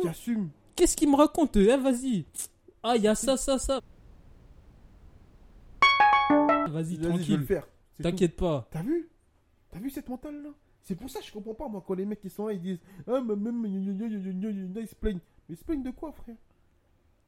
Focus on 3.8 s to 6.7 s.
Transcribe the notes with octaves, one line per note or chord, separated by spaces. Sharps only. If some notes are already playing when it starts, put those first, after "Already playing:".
C#6
G#5
C#6
D4
E5